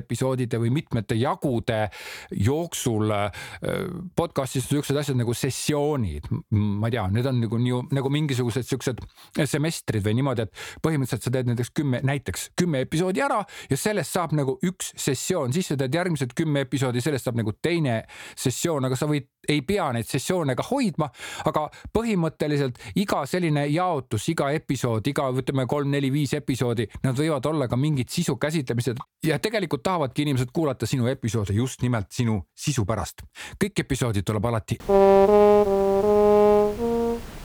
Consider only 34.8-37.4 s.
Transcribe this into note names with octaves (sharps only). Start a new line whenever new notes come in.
G3
G#3
G3
G#3
A#3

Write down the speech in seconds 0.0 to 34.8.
episoodide või mitmete jagude jooksul. podcast'is on siuksed asjad nagu sessioonid, ma ei tea, need on nagu, nagu, nagu mingisugused siuksed semestrid või niimoodi, et põhimõtteliselt sa teed näiteks kümme, näiteks kümme episoodi ära ja sellest saab nagu üks sessioon, siis sa teed järgmised kümme episoodi, sellest saab nagu teine sessioon, aga sa võid, ei pea neid sessioone ka hoidma, aga põhimõtteliselt iga selline jaotus iga episood, iga ütleme kolm-neli-viis episoodi, nad võivad olla ka mingid sisu käsitlemised ja tegelikult tahavadki inimesed kuulata sinu episoode just nimelt sinu sisu pärast. kõik episoodid tuleb alati